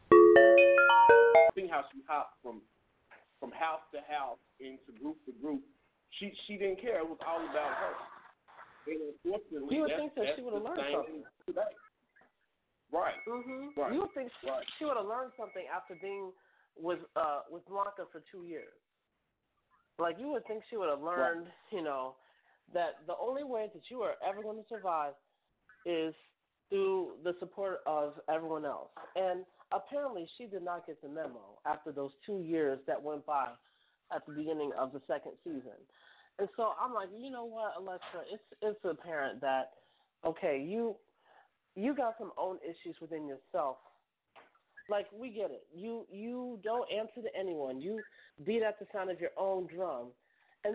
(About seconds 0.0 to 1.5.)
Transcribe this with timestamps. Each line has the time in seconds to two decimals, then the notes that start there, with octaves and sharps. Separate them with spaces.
0.12 F4
0.36 C#5
0.58 D#7
0.78 F6
0.89 A#5
1.09 A#4
1.35 E5